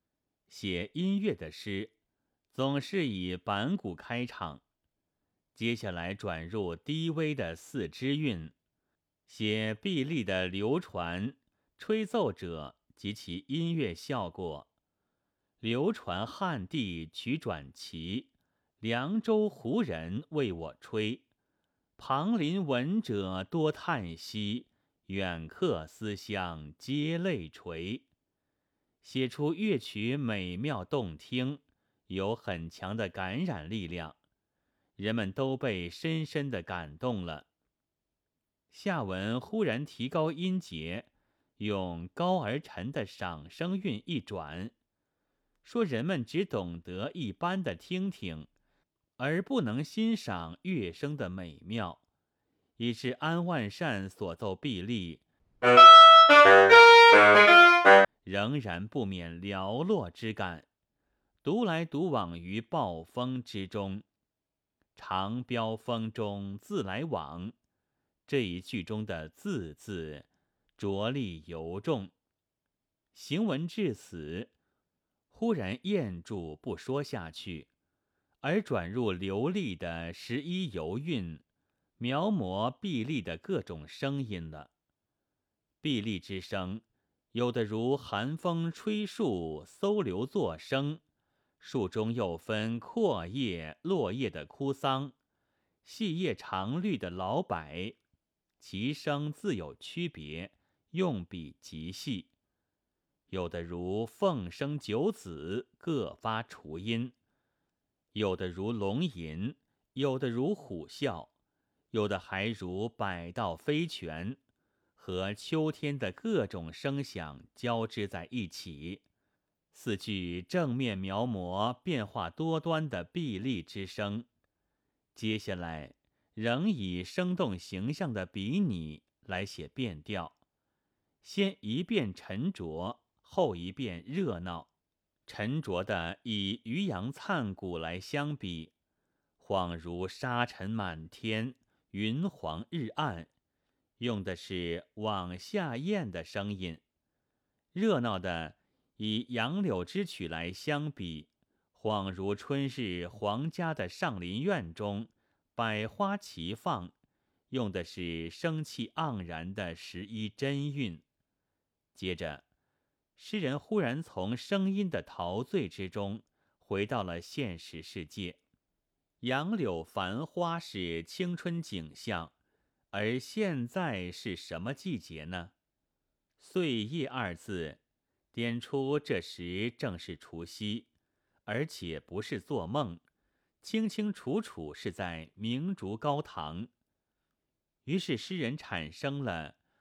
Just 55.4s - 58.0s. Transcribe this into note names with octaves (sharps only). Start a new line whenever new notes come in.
B2
E5
D4
G2
A#4
G#2
G#3
F4
G2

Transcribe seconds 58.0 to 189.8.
仍然不免寥落之感。独来独往于暴风之中，长飙风中自来往。这一句中的“字”字，着力尤重。行文至此，忽然咽住不说下去。而转入流利的十一游韵，描摹碧丽的各种声音了。碧丽之声，有的如寒风吹树，搜流作声；树中又分阔叶、落叶的枯桑，细叶长绿的老柏，其声自有区别，用笔极细。有的如凤声九子，各发雏音。有的如龙吟，有的如虎啸，有的还如百道飞泉，和秋天的各种声响交织在一起。四句正面描摹变化多端的碧丽之声。接下来仍以生动形象的比拟来写变调，先一遍沉着，后一遍热闹。沉着的以渔阳灿骨来相比，恍如沙尘满天，云黄日暗；用的是往下咽的声音，热闹的以杨柳之曲来相比，恍如春日皇家的上林苑中百花齐放，用的是生气盎然的十一真韵。接着，诗人忽然从声音的陶醉之中回到了现实世界。杨柳繁花是青春景象。而现在是什么季节呢？岁夜二字点出这时正是除夕，而且不是做梦，清清楚楚是在明烛高堂。于是诗人产生了